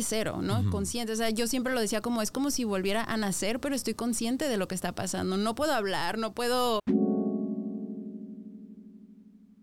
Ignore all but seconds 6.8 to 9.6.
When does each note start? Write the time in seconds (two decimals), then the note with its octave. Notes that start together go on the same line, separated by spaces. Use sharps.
6.87 F#3 G#3 A3 C4 C#4 F#4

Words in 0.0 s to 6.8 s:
cero, ¿no? Consciente, o sea, yo siempre lo decía como, es como si volviera a nacer, pero estoy consciente de lo que está pasando, no puedo hablar, no puedo,